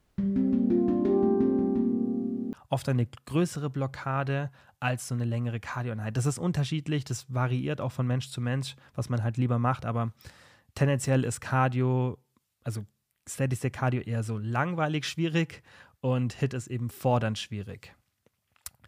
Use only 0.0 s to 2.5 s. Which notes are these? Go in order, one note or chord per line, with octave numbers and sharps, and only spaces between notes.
G3
C4
A#3
F4
D4
G4
A3
C4
G3
A#3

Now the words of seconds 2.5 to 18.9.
oft eine größere Blockade als so eine längere Cardio-Einheit. Das ist unterschiedlich, das variiert auch von Mensch zu Mensch, was man halt lieber macht, aber tendenziell ist Cardio, also Steady State Cardio eher so langweilig schwierig und Hit ist eben fordernd schwierig.